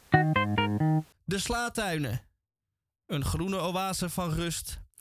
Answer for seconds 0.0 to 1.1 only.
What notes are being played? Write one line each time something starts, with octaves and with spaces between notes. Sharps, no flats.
D#3 F#4
G#2 C5
G#2 A#4
D#3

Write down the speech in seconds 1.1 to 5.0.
De Slaatuinen. Een groene oase van rust,